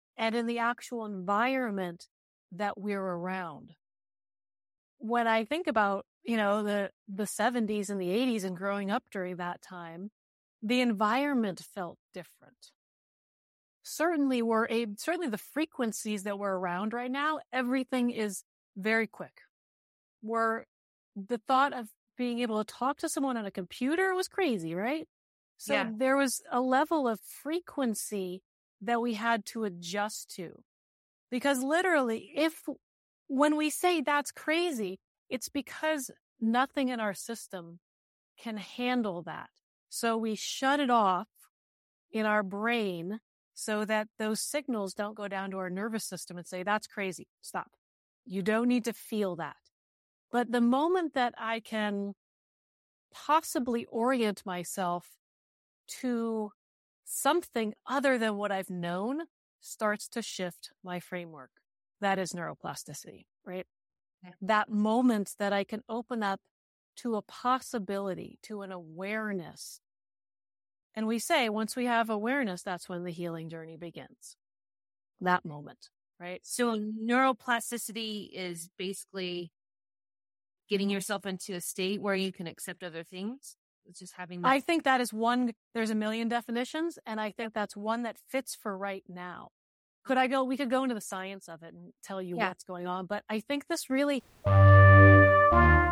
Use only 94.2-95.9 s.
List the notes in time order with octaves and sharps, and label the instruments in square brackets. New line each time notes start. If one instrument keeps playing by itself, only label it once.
[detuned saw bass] G2 [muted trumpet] D5
[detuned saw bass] D#2 [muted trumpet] F4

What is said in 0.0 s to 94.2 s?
and in the actual environment that we're around. When I think about, you know, the, the 70s and the 80s and growing up during that time, the environment felt different. Certainly we're a, certainly the frequencies that we're around right now, everything is very quick. We're, the thought of being able to talk to someone on a computer was crazy, right? So yeah. there was a level of frequency that we had to adjust to. Because literally, if when we say that's crazy, it's because nothing in our system can handle that. So we shut it off in our brain so that those signals don't go down to our nervous system and say, that's crazy. Stop. You don't need to feel that. But the moment that I can possibly orient myself to something other than what I've known starts to shift my framework. That is neuroplasticity, right? That moment that I can open up to a possibility, to an awareness. And we say once we have awareness, that's when the healing journey begins. That moment, right? So neuroplasticity is basically getting yourself into a state where you can accept other things just having that. I think that is one, there's a million definitions, and I think that's one that fits for right now. Could I go, we could go into the science of it and tell you yeah. what's going on, but I think this really